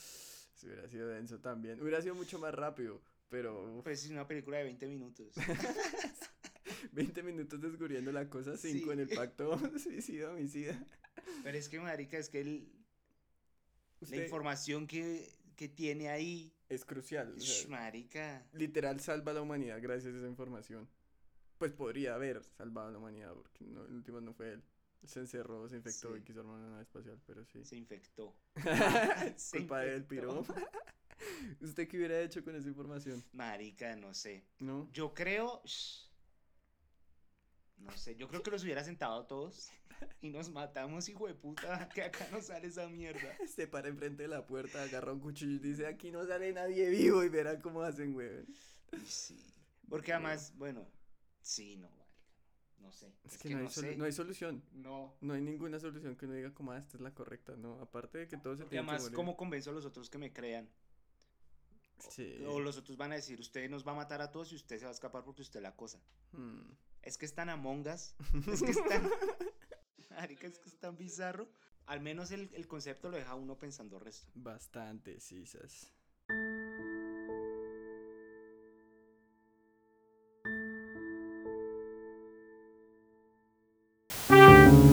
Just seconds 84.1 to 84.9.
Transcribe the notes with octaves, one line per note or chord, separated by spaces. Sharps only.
C#3 G4
D2
C#3